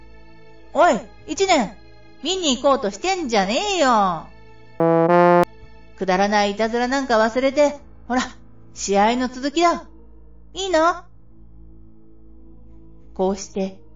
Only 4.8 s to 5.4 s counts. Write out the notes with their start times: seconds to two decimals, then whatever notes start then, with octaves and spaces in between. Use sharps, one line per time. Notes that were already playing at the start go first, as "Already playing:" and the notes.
Already playing: E3
5.08 F3